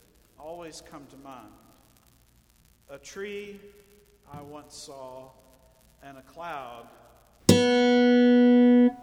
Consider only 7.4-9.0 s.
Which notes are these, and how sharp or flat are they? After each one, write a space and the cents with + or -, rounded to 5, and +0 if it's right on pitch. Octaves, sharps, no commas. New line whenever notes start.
B3 -15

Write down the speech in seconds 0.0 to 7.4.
always come to mind a tree I once saw, and a cloud